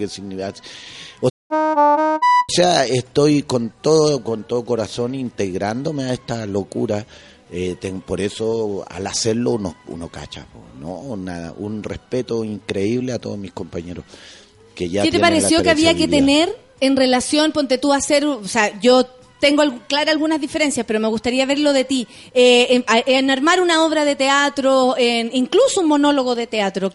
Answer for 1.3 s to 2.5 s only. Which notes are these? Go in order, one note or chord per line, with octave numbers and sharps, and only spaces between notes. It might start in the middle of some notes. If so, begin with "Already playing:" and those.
D#4
D4
D#4
B5